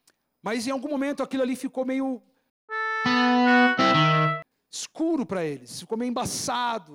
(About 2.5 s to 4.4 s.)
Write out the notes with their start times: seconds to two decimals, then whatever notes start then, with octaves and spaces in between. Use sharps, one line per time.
2.71 A4
3.06 B3
3.46 F#4
3.79 C4 E4 E5
3.94 D#3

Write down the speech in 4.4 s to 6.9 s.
escuro para eles, ficou meio embaçado.